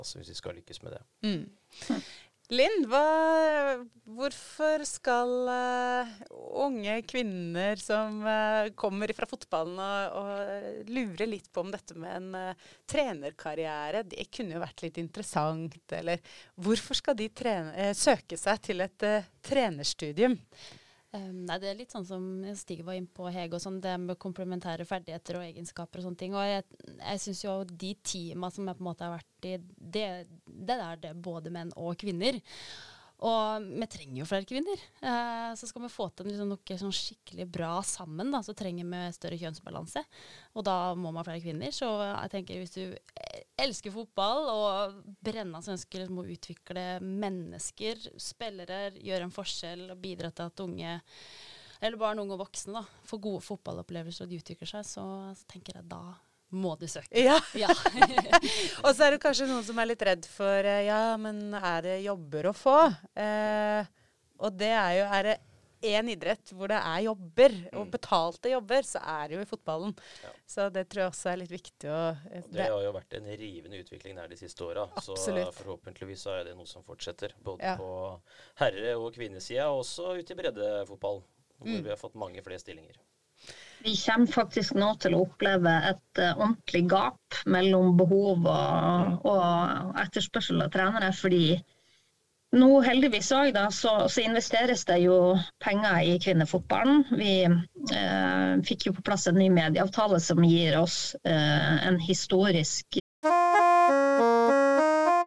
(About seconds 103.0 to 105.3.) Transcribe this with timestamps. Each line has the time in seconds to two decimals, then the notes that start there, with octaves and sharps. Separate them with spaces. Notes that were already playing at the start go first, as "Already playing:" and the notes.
103.24 D#4
103.30 F4
103.54 G#4
103.58 F4
103.89 C#4
104.18 A#3
104.48 C#4
104.77 D#4
105.06 F4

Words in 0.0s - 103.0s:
altså, hvis vi skal lykkes med det. Mm. Linn, hva, hvorfor skal uh, unge kvinner som uh, kommer fra fotballen og, og lurer litt på om dette med en uh, trenerkarriere, det kunne jo vært litt interessant, eller hvorfor skal de trene, søke seg til et trenerstudium? Um, nei, det er litt sånn som Stig var inne på, Hege, og sånn, det med komplementære ferdigheter og egenskaper og sånne ting. Og jeg, jeg syns jo de teama som jeg på en måte har vært i, det, det er det både menn og kvinner. Og vi trenger jo flere kvinner. Eh, så skal vi få til liksom noe sånn skikkelig bra sammen, da, så trenger vi større kjønnsbalanse. Og da må man ha flere kvinner. Så jeg tenker hvis du elsker fotball og brennende ønsker liksom, å utvikle mennesker, spillere, gjøre en forskjell og bidra til at unge eller barn, unge og voksne da, får gode fotballopplevelser og de utvikler seg, så, så tenker jeg da må du søke. Ja. Ja. Og så er det kanskje noen som er litt redd for eh, Ja, men er det jobber å få? Eh, og det er jo er det én idrett hvor det er jobber, og betalte jobber, så er det jo i fotballen. Ja. Så det tror jeg også er litt viktig å Det har jo vært en rivende utvikling der de siste åra. Så forhåpentligvis så er det noe som fortsetter. Både Ja. på herre- og kvinnesida, og også ute i breddefotball. Hvor vi har fått mange flere stillinger. Vi kommer faktisk nå til å oppleve et eh, ordentlig gap mellom behov og, og etterspørsel av trenere. Fordi nå heldigvis òg, da, så, så investeres det jo penger i kvinnefotballen. Vi eh, fikk jo på plass en ny medieavtale som gir oss eh, en historisk